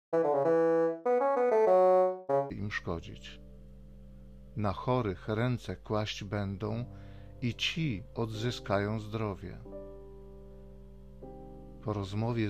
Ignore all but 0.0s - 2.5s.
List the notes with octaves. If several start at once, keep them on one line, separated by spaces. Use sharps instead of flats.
E3
D3
C#3
E3
B3
C#4
B3
A3
F#3
C#3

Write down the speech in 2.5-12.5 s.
im szkodzić. Na chorych ręce kłaść będą i ci odzyskają zdrowie. Po rozmowie